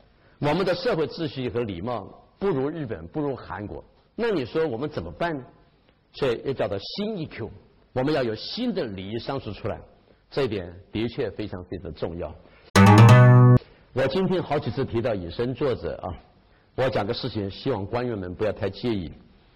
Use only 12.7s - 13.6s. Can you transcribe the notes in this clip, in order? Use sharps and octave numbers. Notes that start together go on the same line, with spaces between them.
G2
G#2
A#2
B2